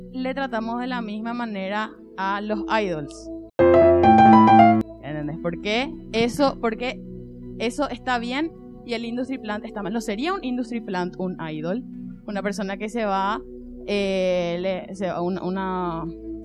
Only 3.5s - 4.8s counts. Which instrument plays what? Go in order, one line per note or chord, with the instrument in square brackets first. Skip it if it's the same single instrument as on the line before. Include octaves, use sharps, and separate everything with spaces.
[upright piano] F2 C5
E5
F2
A2 G5
G5
A2
B5
A2 G5
F5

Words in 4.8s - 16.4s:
¿Entendés? ¿Por qué eso, porque eso está bien y el industry plant está mal? ¿No sería un industry plant un idol? Una persona que se va eh, le- se, va a un- una,